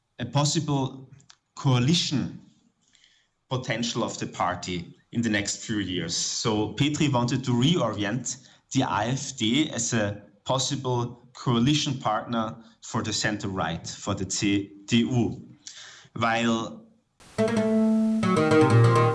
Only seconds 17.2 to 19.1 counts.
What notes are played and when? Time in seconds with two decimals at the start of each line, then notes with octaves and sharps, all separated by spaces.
17.38 A3
17.48 A#3
17.57 A3
18.23 F#3
18.37 D#3
18.51 D#3
18.61 C3
18.70 A#2
18.84 F3
18.95 D#3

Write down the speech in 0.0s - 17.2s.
a possible coalition potential of the party in the next few years. So Petri wanted to reorient the AfD as a possible coalition partner for the center right, for the CDU. While